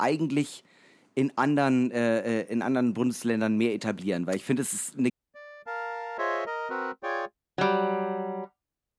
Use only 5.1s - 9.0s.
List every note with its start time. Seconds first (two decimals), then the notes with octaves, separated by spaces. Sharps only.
5.35 D5
5.67 A#4 F5 A5
6.18 F4 G#4 C5 C#5 D#5 E5
6.47 A#4 D#5
6.70 C4 F#4 A#4 B4
7.03 F4 G#4 C#5 D5 G5
7.58 F#3 G3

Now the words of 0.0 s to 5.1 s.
eigentlich in anderen äh, äh, in anderen Bundesländern mehr etablieren, weil ich finde, es ist eine